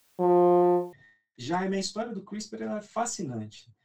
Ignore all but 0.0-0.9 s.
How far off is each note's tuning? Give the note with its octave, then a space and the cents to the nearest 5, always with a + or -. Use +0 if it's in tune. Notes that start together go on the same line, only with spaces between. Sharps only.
F3 +20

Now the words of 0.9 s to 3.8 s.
Já a minha história do CRISPR é fascinante.